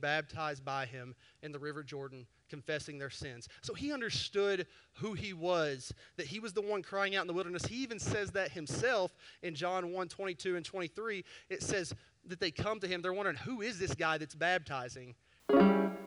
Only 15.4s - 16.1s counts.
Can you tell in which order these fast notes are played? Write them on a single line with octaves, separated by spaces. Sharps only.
G#4 C#4 F4 G3 E4